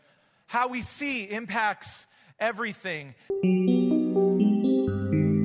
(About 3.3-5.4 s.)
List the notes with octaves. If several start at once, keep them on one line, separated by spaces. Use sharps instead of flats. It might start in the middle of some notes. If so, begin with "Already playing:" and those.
Already playing: G4
F#3
B3
D#4
G4
G#3
C4
G2
D#3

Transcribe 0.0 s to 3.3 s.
How we see impacts everything.